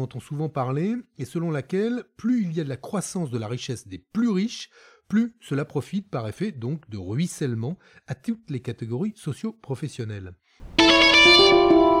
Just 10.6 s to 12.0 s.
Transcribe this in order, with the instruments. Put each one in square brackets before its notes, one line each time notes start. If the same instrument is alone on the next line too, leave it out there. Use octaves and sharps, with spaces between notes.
[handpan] E4 [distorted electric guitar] A4
[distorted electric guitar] C#5
C#5
D5
[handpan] F4
G4
F4
E4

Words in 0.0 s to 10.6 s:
entend souvent parler, et selon laquelle plus il y a de la croissance de la richesse des plus riches, plus cela profite par effet donc de ruissellement à toutes les catégories socio-professionnelles.